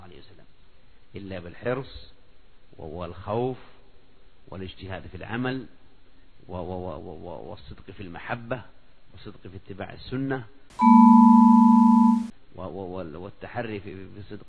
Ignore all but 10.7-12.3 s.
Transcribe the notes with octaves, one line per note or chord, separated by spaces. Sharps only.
G#3 A#3 A5 B5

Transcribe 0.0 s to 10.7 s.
عليه وسلم إلا بالحرص والخوف والاجتهاد في العمل والصدق في المحبة والصدق في اتباع السنة